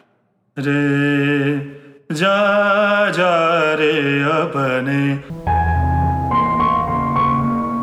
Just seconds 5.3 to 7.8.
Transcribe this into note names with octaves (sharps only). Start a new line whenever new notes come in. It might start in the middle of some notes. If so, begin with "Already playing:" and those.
Already playing: E3
E2 G#5
C3
E3
A#3 C6
A#3 C#6
C#3 C6
C#3 C#6
A#3